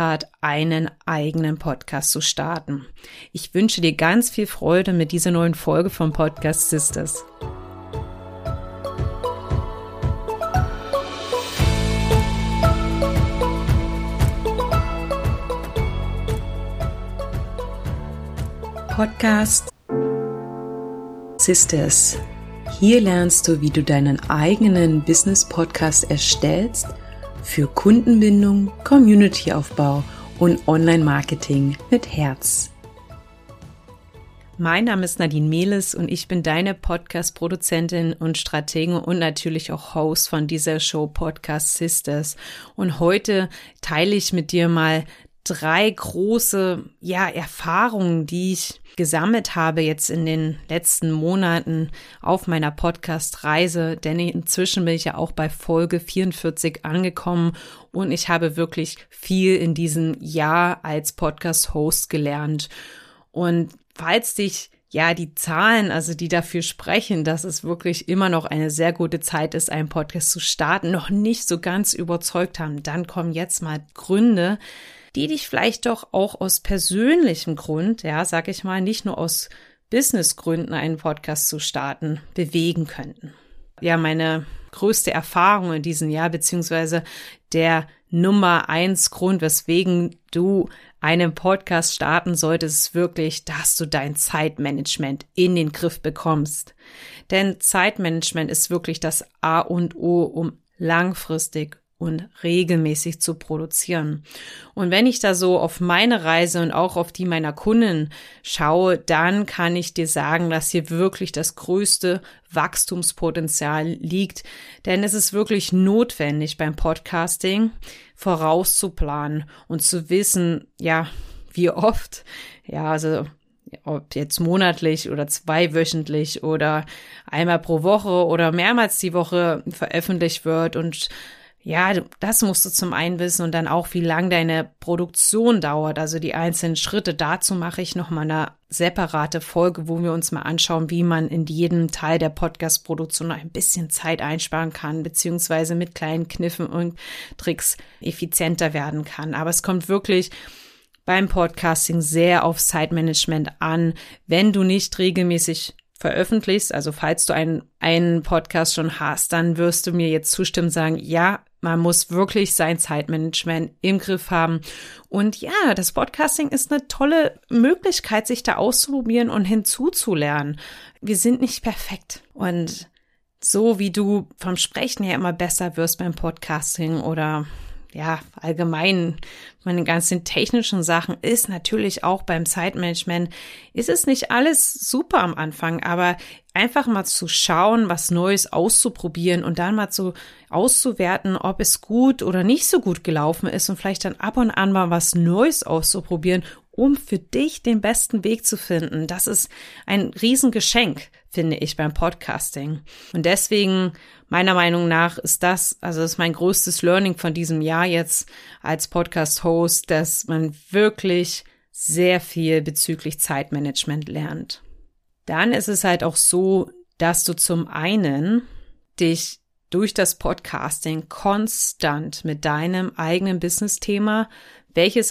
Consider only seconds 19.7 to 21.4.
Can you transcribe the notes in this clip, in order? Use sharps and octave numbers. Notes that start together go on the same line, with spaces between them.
C#3 A3 C4 F4 A4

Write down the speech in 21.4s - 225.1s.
Sisters. Hier lernst du, wie du deinen eigenen Business Podcast erstellst für Kundenbindung, Communityaufbau und Online-Marketing mit Herz. Mein Name ist Nadine Mehles und ich bin deine Podcast-Produzentin und Stratege und natürlich auch Host von dieser Show Podcast Sisters. Und heute teile ich mit dir mal drei große, ja, Erfahrungen, die ich gesammelt habe jetzt in den letzten Monaten auf meiner Podcast-Reise, denn inzwischen bin ich ja auch bei Folge 44 angekommen und ich habe wirklich viel in diesem Jahr als Podcast-Host gelernt. Und falls dich ja, die Zahlen, also die dafür sprechen, dass es wirklich immer noch eine sehr gute Zeit ist, einen Podcast zu starten, noch nicht so ganz überzeugt haben, dann kommen jetzt mal Gründe, die dich vielleicht doch auch aus persönlichem Grund, ja, sag ich mal, nicht nur aus Businessgründen einen Podcast zu starten, bewegen könnten. Ja, meine größte Erfahrung in diesem Jahr, beziehungsweise der Nummer eins Grund, weswegen du einen Podcast starten solltest, ist wirklich, dass du dein Zeitmanagement in den Griff bekommst. Denn Zeitmanagement ist wirklich das A und O, um langfristig und regelmäßig zu produzieren. Und wenn ich da so auf meine Reise und auch auf die meiner Kunden schaue, dann kann ich dir sagen, dass hier wirklich das größte Wachstumspotenzial liegt. Denn es ist wirklich notwendig beim Podcasting vorauszuplanen und zu wissen, ja, wie oft, ja, also ob jetzt monatlich oder zweiwöchentlich oder einmal pro Woche oder mehrmals die Woche veröffentlicht wird und ja, das musst du zum einen wissen und dann auch, wie lang deine Produktion dauert, also die einzelnen Schritte. Dazu mache ich nochmal eine separate Folge, wo wir uns mal anschauen, wie man in jedem Teil der Podcast-Produktion ein bisschen Zeit einsparen kann, beziehungsweise mit kleinen Kniffen und Tricks effizienter werden kann. Aber es kommt wirklich beim Podcasting sehr auf Zeitmanagement an. Wenn du nicht regelmäßig veröffentlichst, also falls du einen, einen Podcast schon hast, dann wirst du mir jetzt zustimmen sagen, ja, man muss wirklich sein Zeitmanagement im Griff haben. Und ja, das Podcasting ist eine tolle Möglichkeit, sich da auszuprobieren und hinzuzulernen. Wir sind nicht perfekt. Und so wie du vom Sprechen her immer besser wirst beim Podcasting oder ja, allgemein meine ganzen technischen Sachen ist natürlich auch beim Zeitmanagement, ist es nicht alles super am Anfang, aber einfach mal zu schauen, was Neues auszuprobieren und dann mal zu auszuwerten, ob es gut oder nicht so gut gelaufen ist und vielleicht dann ab und an mal was Neues auszuprobieren, um für dich den besten Weg zu finden. Das ist ein Riesengeschenk, finde ich, beim Podcasting. Und deswegen meiner Meinung nach ist das, also das ist mein größtes Learning von diesem Jahr jetzt als Podcast-Host, dass man wirklich sehr viel bezüglich Zeitmanagement lernt. Dann ist es halt auch so, dass du zum einen dich durch das Podcasting konstant mit deinem eigenen Business-Thema welches